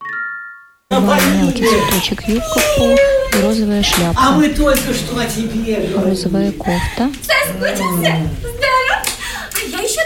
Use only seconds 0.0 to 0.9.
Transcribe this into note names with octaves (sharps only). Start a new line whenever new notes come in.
C#6 F6 A6 A#6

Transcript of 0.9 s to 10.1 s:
напомнили. мелкий цветочек юбка в пол и розовая А шляпа. мы только что о тебе говорили. Розовая кофта. Соскучился? Здорово! А я еще